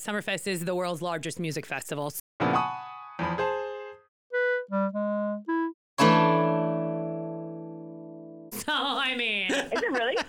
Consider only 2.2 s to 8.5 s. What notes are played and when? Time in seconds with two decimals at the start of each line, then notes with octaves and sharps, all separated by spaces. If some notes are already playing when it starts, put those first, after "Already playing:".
2.40 A#2 C#3 F3 A#3 B3 E4
2.53 F#5 G#5 A5 B5 C#6 D#6
3.19 E2 F3 B5
3.38 G#4 C5 A5
4.33 B4
4.71 G3
4.93 G#3
5.48 E4
5.98 E3 A3 D4 E4 C#5